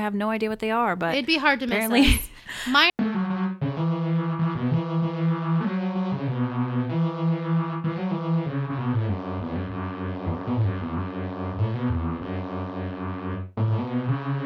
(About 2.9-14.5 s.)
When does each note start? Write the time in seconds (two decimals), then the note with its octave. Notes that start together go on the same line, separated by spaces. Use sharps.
2.99 A3
3.14 F#3
3.30 F#3
3.61 C#3
3.77 E3
4.39 E3
4.55 B2
4.71 E3
5.02 E3
5.61 A3
5.65 F#3
5.95 F#3
6.12 C#3
6.27 B2
6.89 E3
7.84 E3
7.96 F#3
8.11 E3
8.46 C#3
8.70 C#3
8.78 B2
8.93 A2
9.09 F#2
9.40 E2
9.56 F#2
9.71 F#2
10.26 E2
10.34 F#2
10.47 B2
10.56 A2
10.64 F#2
10.80 E2
10.97 F#2
11.58 A2
11.74 B2
11.90 E2
12.21 F#2
13.57 A2
13.67 A2
13.78 B2
14.08 C#3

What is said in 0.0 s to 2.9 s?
have no idea what they are. But It'd be hard to miss apparently, us. Might